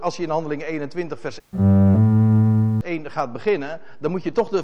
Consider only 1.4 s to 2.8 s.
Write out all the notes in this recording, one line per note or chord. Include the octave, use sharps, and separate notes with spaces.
G2
A2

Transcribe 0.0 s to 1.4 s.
als je in Handelingen 21 vers